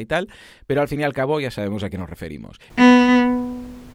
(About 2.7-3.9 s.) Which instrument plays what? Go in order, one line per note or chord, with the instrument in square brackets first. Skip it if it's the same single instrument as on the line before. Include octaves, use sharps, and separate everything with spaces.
[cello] B3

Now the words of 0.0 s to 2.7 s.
y tal, pero al fin y al cabo ya sabemos a qué nos referimos.